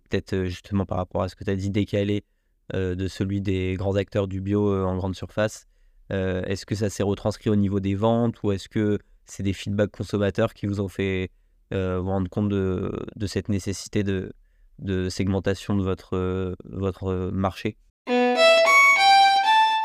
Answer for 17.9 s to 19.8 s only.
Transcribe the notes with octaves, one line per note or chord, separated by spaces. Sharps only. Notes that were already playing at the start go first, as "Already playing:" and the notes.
B3
E5
C#6
G5
A5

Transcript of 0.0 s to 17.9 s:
peut-être justement par rapport à ce que tu as dit décalé de celui des grands acteurs du bio en grande surface. est-ce que ça s'est retranscrit au niveau des ventes ou est-ce que c'est des feedbacks consommateurs qui vous ont fait euh, vous rendre compte de, cette nécessité de, segmentation de votre, euh, marché,